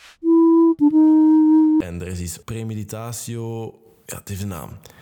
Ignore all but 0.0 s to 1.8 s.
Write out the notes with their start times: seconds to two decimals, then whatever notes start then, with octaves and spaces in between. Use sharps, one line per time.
0.24 E4
0.80 D4
0.92 D#4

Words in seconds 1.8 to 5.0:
En er is iets premeditatio ja, het heeft een naam.